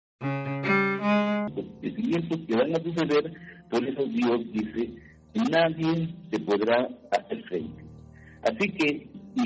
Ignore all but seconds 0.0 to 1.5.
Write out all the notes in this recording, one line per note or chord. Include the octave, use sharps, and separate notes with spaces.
C#3
G3
G#3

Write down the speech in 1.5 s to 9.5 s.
acontecimientos que van a suceder, por eso Dios dice, nadie te podrá hacer frente. Así que, mi